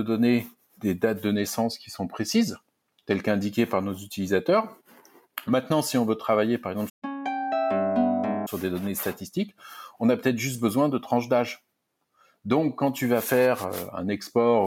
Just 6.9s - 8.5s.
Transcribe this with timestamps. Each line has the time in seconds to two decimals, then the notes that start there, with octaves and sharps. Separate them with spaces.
7.03 C#4
7.26 G5
7.52 E5
7.70 G2
7.96 B3
8.23 G#2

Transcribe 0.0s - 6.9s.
données des dates de naissance qui sont précises tel qu'indiqué par nos utilisateurs. Maintenant, si on veut travailler par exemple